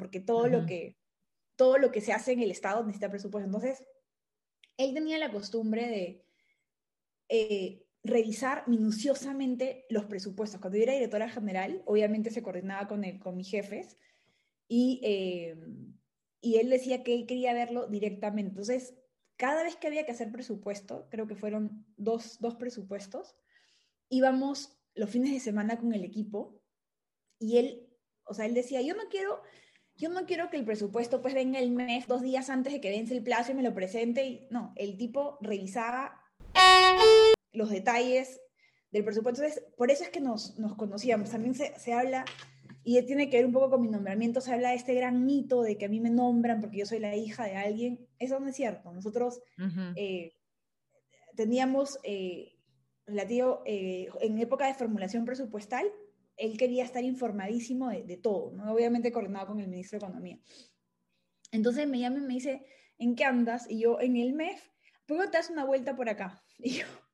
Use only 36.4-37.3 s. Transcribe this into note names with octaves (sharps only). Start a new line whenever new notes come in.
F#4
A4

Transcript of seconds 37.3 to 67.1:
los detalles del presupuesto. Entonces, por eso es que nos, nos conocíamos. También se, se, habla, y tiene que ver un poco con mi nombramiento, se habla de este gran mito de que a mí me nombran porque yo soy la hija de alguien. Eso no es cierto. Nosotros eh, teníamos, eh, relativo, eh, en época de formulación presupuestal, él quería estar informadísimo de, de todo, ¿no? obviamente coordinado con el ministro de Economía. Entonces me llama y me dice, ¿en qué andas? Y yo, en el MEF, ¿por qué te das una vuelta por acá? Y yo,